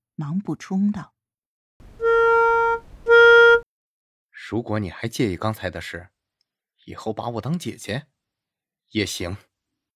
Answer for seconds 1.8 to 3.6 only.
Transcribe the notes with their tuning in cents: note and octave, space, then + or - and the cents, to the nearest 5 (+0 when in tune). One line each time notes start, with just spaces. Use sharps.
A#4 -20
A#4 +10